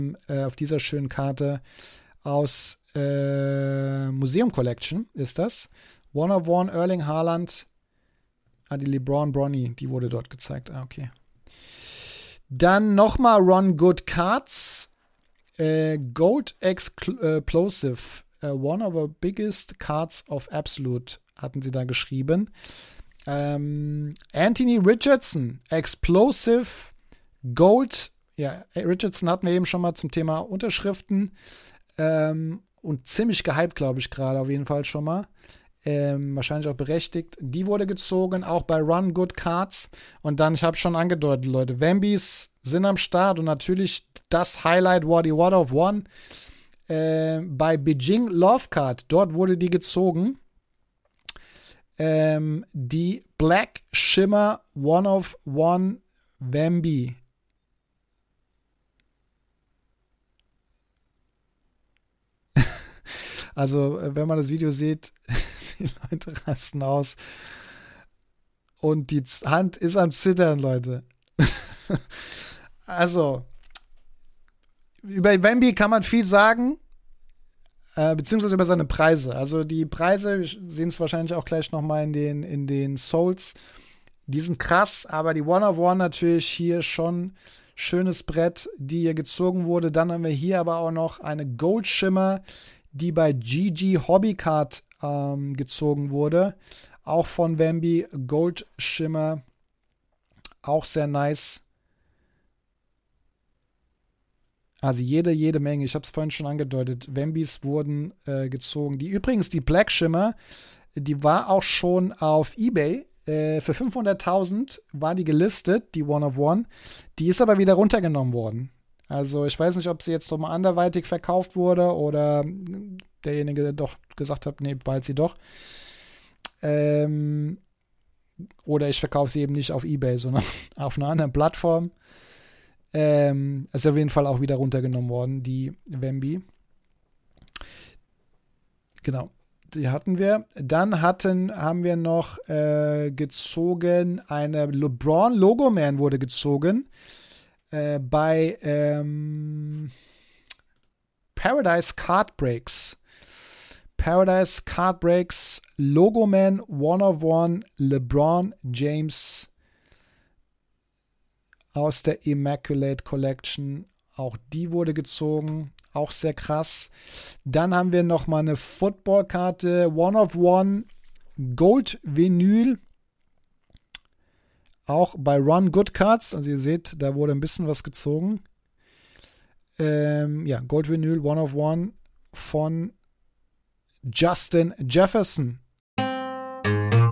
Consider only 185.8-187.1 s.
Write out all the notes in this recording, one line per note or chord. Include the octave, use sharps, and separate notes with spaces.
C4
G#2
A#2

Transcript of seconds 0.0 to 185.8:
äh, auf dieser schönen Karte aus äh, Museum Collection ist das. One of One, Erling Haaland. Ah, die LeBron Bronny, die wurde dort gezeigt. Ah, okay. Dann nochmal Ron Good Cards. Äh, Gold Explosive. Uh, one of the biggest cards of Absolute hatten sie da geschrieben. Ähm, Anthony Richardson. Explosive Gold. Ja, Richardson hatten wir eben schon mal zum Thema Unterschriften. Ähm, und ziemlich gehypt, glaube ich, gerade auf jeden Fall schon mal. Ähm, wahrscheinlich auch berechtigt. Die wurde gezogen, auch bei Run Good Cards. Und dann, ich habe schon angedeutet, Leute, Wambys sind am Start und natürlich das Highlight die Water of One äh, bei Beijing Love Card. Dort wurde die gezogen. Ähm, die Black Shimmer One of One Wambi Also, äh, wenn man das Video sieht, die Leute rasten aus. Und die Hand ist am Zittern, Leute. also, über Wemby kann man viel sagen, äh, beziehungsweise über seine Preise. Also die Preise, wir sehen es wahrscheinlich auch gleich nochmal in den, in den Souls, die sind krass, aber die One-of-One natürlich hier schon schönes Brett, die hier gezogen wurde. Dann haben wir hier aber auch noch eine Goldschimmer, die bei GG Hobbycard ähm, gezogen wurde. Auch von Wemby Gold Shimmer. Auch sehr nice. Also jede, jede Menge. Ich habe es vorhin schon angedeutet. Wembys wurden äh, gezogen. Die übrigens, die Black Shimmer, die war auch schon auf Ebay. Äh, für 500.000 war die gelistet, die One of One. Die ist aber wieder runtergenommen worden. Also ich weiß nicht, ob sie jetzt nochmal anderweitig verkauft wurde oder derjenige doch gesagt hat, nee, bald sie doch. Ähm, oder ich verkaufe sie eben nicht auf Ebay, sondern auf einer anderen Plattform. Ähm, ist auf jeden Fall auch wieder runtergenommen worden, die Wemby. Genau, die hatten wir. Dann hatten, haben wir noch äh, gezogen, eine LeBron Logoman wurde gezogen äh, bei ähm, Paradise Card Breaks. Paradise Card Breaks, Logoman, One of One, LeBron James aus der Immaculate Collection. Auch die wurde gezogen. Auch sehr krass. Dann haben wir noch mal eine Footballkarte, One of One, Gold Vinyl auch bei Run Good Cards, also ihr seht, da wurde ein bisschen was gezogen. Ähm, ja, Gold Vinyl One of One von Justin Jefferson.